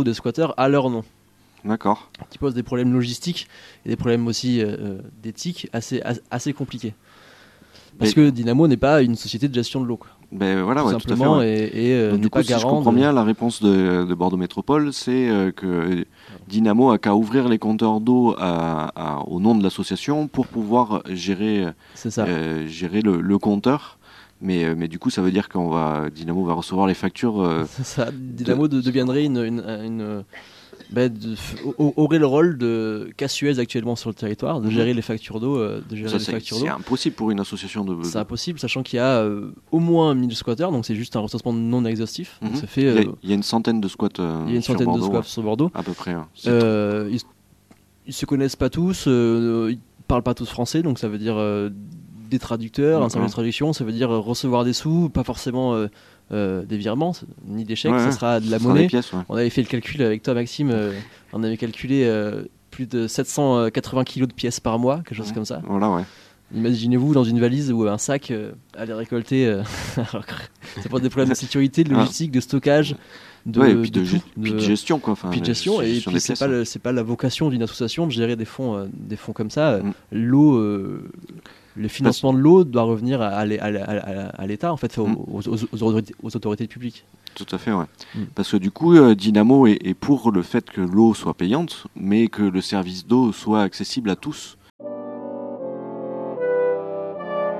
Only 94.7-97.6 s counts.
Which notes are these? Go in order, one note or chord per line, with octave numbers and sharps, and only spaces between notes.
A#2 G3 B3 D4 D5
C#5
C3 F3 A3 C#4 C5
C5
G2 E3 G3 B4
D5
F2 D3 F3 G#3 D5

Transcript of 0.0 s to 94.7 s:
des squatteurs à leur nom, D'accord. qui pose des problèmes logistiques et des problèmes aussi d'éthique assez, as- assez compliqués. Parce Mais- que Dynamo n'est pas une société de gestion de l'eau, quoi, Ben voilà, tout ouais, tout à fait. simplement, ouais. et, et, euh, Donc, du coup, pas si je comprends de- bien, la réponse de, de Bordeaux Métropole, c'est euh, que Dynamo a qu'à ouvrir les compteurs d'eau au nom de l'association pour pouvoir gérer, euh, gérer le, le compteur. Mais, euh, mais du coup, ça veut dire qu'on va Dynamo va recevoir les factures. euh, ça. Dynamo de- deviendrait une, une, une- bah, de- aurait le rôle de qu'a Suez actuellement sur le territoire, de Mhm. gérer les factures d'eau, euh, de gérer ça, les c'est factures c'est d'eau. impossible pour une association de. C'est impossible, sachant qu'il y a euh, au moins 1000 squatteurs, donc c'est juste un recensement non exhaustif. Mhm. ça fait, Il y, a, euh, il y a une centaine de squats. il y a une centaine de squats ouais, sur Bordeaux. à peu près. C'est ils, ils se connaissent pas tous, ils parlent pas tous français, donc ça veut dire des traducteurs, un D'accord. service de traduction, ça veut dire recevoir des sous, pas forcément euh, des virements, ni des chèques, Ouais, ça sera de la monnaie. des pièces, ouais. On avait fait le calcul avec toi, Maxime. euh, on avait calculé euh, plus de 780 kilos de pièces par mois, quelque chose comme ça. Voilà, ouais. Imaginez-vous dans une valise ou un sac aller récolter. ça pose des problèmes de sécurité, de Ah. logistique, de stockage, de, Ouais, et puis de, tout, ge- puis de gestion, quoi. Enfin, puis de gestion. Et puis c'est pas c'est pas la vocation d'une association de gérer des fonds, euh, des fonds comme ça. Mm. L'eau. euh, le financement de l'eau doit revenir à, à l'é- à l'é- à l'é- à l'État, en fait, aux, Mm. aux- aux- aux autorités, publiques. Tout à fait, ouais. Mm. Parce que du coup, euh, Dynamo est, est pour le fait que l'eau soit payante, mais que le service d'eau soit accessible à tous.